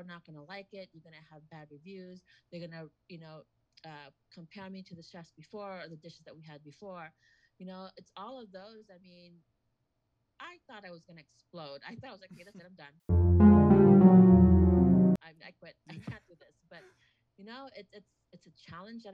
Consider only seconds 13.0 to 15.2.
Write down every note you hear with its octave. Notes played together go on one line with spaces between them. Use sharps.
F2
F2
F3 G#3
D3
F3 G3
A#2
A#2 F#3
F3
E2
E2
F3
C3
D#3